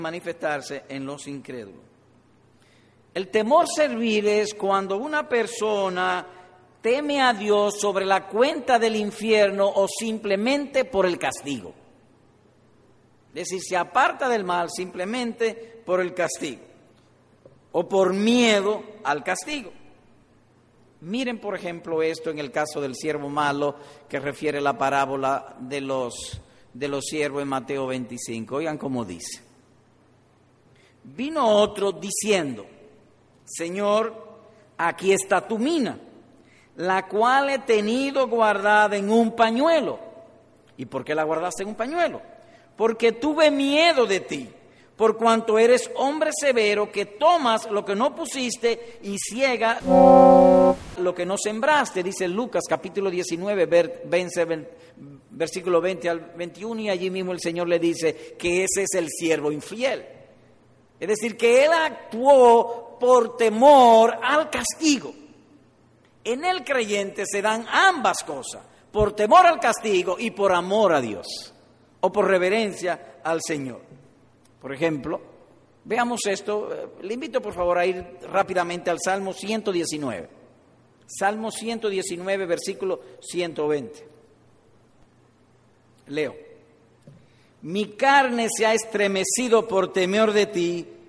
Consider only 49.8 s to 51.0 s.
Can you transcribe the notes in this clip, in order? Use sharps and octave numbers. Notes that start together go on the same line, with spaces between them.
F#3 C4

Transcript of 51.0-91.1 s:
lo que no sembraste, dice Lucas capítulo 19, versículo 20 al 21, y allí mismo el Señor le dice que ese es el siervo infiel. Es decir, que él actuó por temor al castigo. En el creyente se dan ambas cosas, por temor al castigo y por amor a Dios, o por reverencia al Señor. Por ejemplo, Veamos esto. Le invito por favor a ir rápidamente al Salmo 119. Salmo 119, versículo 120. Leo. Mi carne se ha estremecido por temor de ti